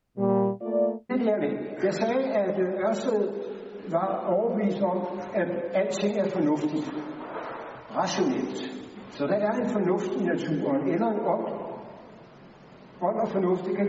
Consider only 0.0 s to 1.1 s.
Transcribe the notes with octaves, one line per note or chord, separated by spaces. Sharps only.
A#2 G3
A3 A#3 F4 D5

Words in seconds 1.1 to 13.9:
have det her med. Jeg sagde, at øh, Ørsted var overbevist om, at alting er fornuftigt. Rationelt. Så der er en fornuft i naturen, eller en ånd. Ånd og fornuft, det kan